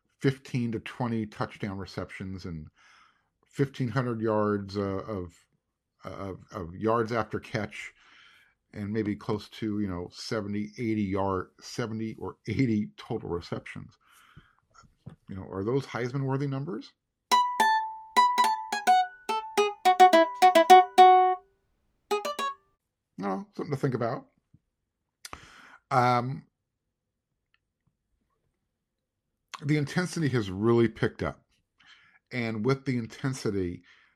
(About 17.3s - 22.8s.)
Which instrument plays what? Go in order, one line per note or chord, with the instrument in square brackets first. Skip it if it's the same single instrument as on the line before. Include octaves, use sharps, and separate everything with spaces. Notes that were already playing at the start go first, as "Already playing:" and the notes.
[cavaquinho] B5
A5
B5
B5
A5
G#5
F#5
A4
G#4
F#4
F#4
E4
F#4
E4
F#4
F#4
G#4
D5
C#5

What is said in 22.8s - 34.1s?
no something to think about um the intensity has really picked up and with the intensity